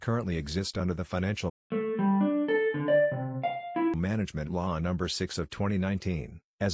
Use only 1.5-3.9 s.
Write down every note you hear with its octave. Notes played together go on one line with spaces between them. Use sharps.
A3
G3
D4
A4
D3
D5
C3
F5
E4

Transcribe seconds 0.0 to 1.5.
currently exist under the Financial